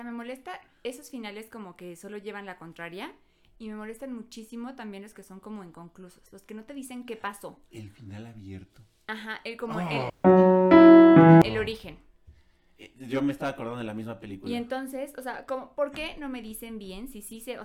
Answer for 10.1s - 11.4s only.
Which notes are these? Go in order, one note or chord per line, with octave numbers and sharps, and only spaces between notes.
F#3
E4
E3